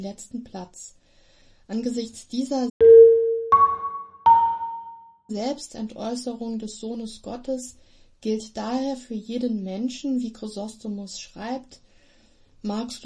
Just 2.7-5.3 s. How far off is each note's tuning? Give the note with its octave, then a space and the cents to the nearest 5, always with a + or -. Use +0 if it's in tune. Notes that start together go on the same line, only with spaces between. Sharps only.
A#4 -35
C#6 +15
A#5 -20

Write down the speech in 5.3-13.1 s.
Selbstentäußerung des Sohnes Gottes gilt daher für jeden Menschen, wie Chrysostomus schreibt, magst